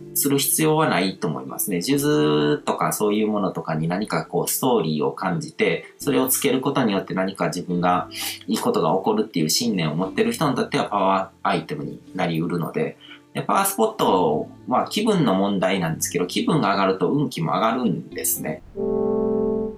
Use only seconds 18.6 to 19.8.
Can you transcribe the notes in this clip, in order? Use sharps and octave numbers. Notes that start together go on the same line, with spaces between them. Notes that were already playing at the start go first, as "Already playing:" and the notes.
C3 G3 A3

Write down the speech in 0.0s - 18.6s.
する必要はないと思いますね。ジュズとかそういうものとかに何かこうストーリーを感じて、それをつけることによって何か自分がいいことが起こるっていう信念を持ってる人にとってはパワーアイテムになり得るので、で、パワースポットは気分の問題なんですけど、気分が上がると運気も上がるんですね。